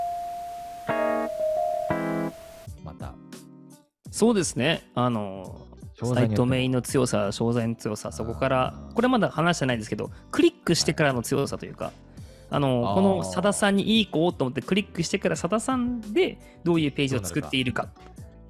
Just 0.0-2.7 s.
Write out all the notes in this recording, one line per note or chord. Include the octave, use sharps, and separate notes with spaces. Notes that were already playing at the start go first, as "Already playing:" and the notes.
Already playing: F5
A#3 D#4 G#4 C#5 E5
D#5
E5
D#5
F5
E5
E3 G#3 C4 E4 E5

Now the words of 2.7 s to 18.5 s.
また。そうですね。あの、サイトメインの強さ、商材の強さ、そこからこれまだ話してないですけど、クリックしてからの強さというか、あの、この佐田さんにいい子をと思ってクリックしてから佐田さんでどういうページを作っているか。